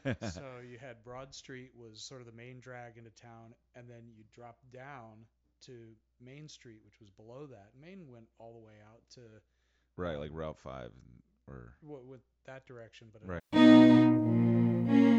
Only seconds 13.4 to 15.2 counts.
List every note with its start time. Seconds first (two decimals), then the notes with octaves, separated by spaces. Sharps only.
13.55 B2 B3 D#4
14.21 A#2 F3
14.88 A#3 C#4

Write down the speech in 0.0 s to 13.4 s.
so you had Broad Street was sort of the main drag into town, and then you drop down to Main Street, which was below that. Main went all the way out to right, like Route Five, or w- with that direction, but it Right.